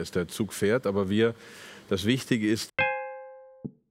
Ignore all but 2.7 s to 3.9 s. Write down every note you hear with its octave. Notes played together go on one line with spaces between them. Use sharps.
C5 G#5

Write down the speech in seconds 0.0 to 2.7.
ist. Der Zug fährt, aber wir das Wichtige ist,